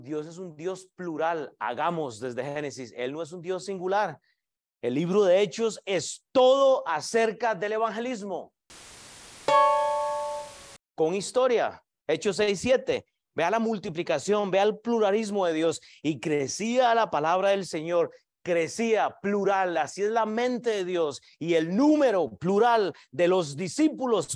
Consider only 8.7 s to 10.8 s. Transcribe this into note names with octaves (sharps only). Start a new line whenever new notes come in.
C#5 D5 A5 C#6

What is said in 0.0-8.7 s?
Dios es un Dios plural. Hagamos desde Génesis. Él no es un Dios singular. El libro de Hechos es todo acerca del evangelismo,